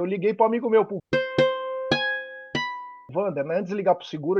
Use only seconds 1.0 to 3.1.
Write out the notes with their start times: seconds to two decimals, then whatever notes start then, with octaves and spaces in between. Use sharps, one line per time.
1.13 C5
1.38 C5
1.91 G#5
2.55 B5